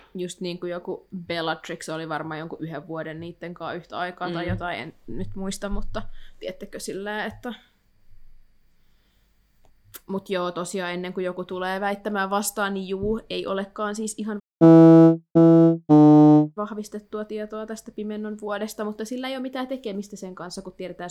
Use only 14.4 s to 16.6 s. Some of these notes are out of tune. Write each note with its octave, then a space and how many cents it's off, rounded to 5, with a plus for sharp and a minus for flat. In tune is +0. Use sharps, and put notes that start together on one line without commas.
E3 -10
E3 +5
D3 +45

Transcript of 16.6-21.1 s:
vahvistettua tietoa tästä pimennon vuodesta, mutta sillä ei ole mitään tekemistä sen kanssa, kun tiedetään